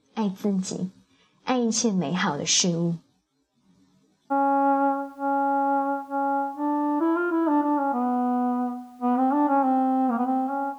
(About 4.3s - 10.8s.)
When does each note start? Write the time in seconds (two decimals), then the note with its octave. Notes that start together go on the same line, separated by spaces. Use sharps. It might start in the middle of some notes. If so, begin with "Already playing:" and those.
Already playing: C#4
5.15 C#4
6.08 C#4
6.55 D4
7.01 E4
7.16 F4
7.31 E4
7.48 D4
7.63 D4
7.78 C#4
7.93 B3
9.02 B3
9.18 C4
9.33 D4
9.48 C#4
9.64 C4
10.11 A#3
10.18 B3
10.26 C4
10.49 C#4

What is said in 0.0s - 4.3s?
爱自己，爱一切美好的事物。